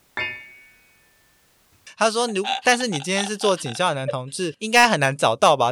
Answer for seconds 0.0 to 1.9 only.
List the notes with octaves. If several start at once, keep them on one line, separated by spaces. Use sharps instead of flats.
A6 C7 C#7 D#7 F7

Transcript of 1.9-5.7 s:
他说你，但是你今天是做警校的男同志，应该很难找到吧？